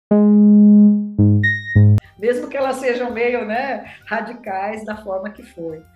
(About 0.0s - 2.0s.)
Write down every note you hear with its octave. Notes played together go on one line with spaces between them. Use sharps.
G#3
G#2
A#6
G#2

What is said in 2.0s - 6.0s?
mesmo que elas sejam meio, né, radicais da forma que foi.